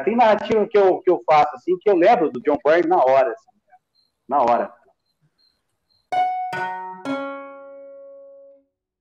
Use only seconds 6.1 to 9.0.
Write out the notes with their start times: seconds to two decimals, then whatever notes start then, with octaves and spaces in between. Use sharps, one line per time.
6.12 F#5
6.53 F#3
7.05 C#4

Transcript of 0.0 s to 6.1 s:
Tem narrativa que eu, que eu faço, assim, que eu lembro do John Byrne na hora, assim, na hora.